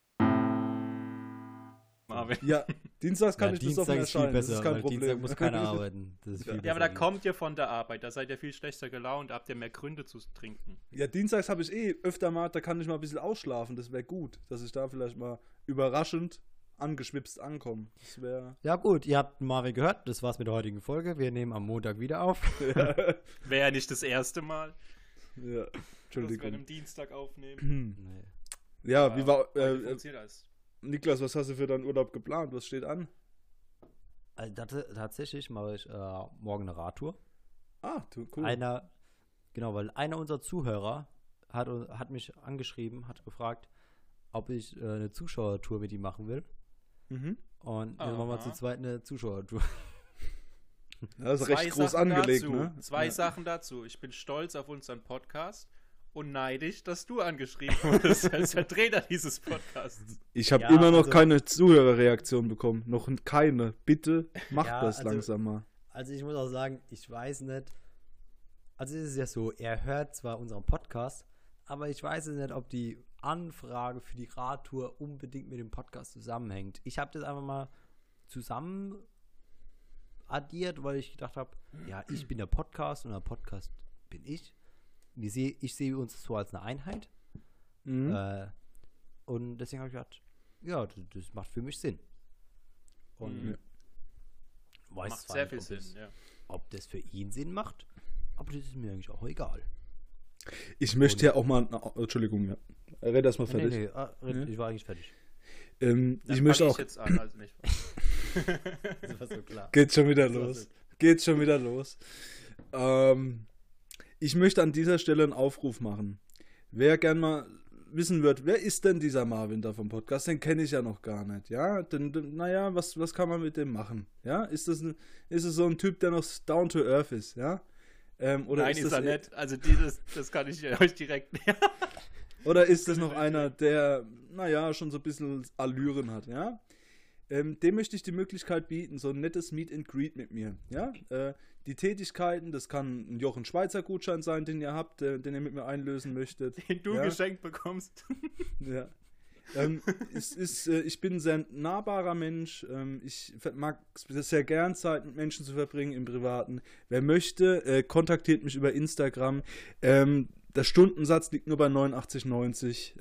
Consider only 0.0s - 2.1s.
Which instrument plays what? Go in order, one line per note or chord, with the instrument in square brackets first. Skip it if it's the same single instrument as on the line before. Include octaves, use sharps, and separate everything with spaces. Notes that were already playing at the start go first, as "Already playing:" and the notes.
[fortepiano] A2 C3